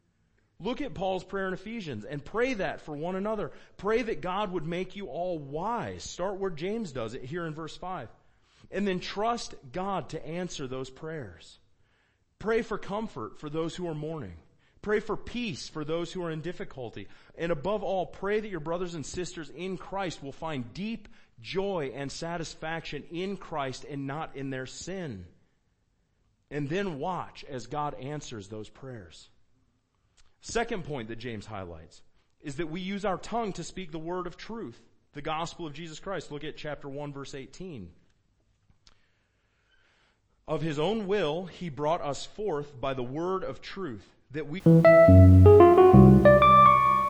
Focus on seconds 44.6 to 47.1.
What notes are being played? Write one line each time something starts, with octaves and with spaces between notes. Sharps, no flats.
E3
E5
F#2
G#4
F4
F#4
C2
D5
D6
C#6